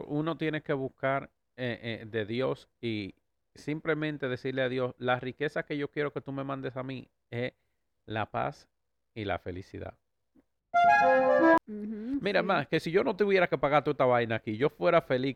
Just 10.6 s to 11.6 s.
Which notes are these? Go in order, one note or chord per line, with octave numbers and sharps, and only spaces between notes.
F5
G#5
C4
D5
E4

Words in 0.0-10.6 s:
Uno tiene que buscar eh, eh, de Dios y simplemente decirle a Dios, la riqueza que yo quiero que tú me mandes a mí es la paz y la felicidad.